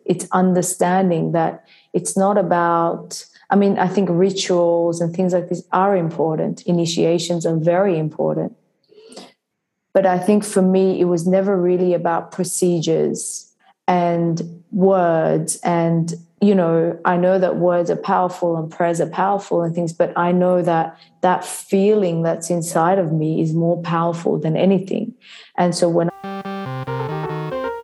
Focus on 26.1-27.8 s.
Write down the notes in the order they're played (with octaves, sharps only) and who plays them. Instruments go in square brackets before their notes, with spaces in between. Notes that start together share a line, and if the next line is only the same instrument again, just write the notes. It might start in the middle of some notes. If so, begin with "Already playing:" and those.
Already playing: [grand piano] G4
[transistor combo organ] G3
G3
C3
[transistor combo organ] C3 [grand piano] A#4
[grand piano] A4
[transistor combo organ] D#3 [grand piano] G4
[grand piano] F#4 A4
[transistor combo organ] D#3
[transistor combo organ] C4 [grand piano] C5
[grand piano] A#4